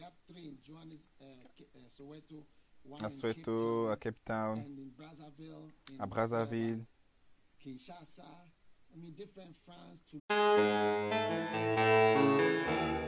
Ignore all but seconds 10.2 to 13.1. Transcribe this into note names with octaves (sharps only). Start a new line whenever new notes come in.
G#3
G#2
A3
E3
A2
A2
C#3
E3
D#2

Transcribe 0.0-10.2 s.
Johannes, uh, uh, Soweto, à Cape Soweto, Town, à Cape à Brazzaville, Kinshasa,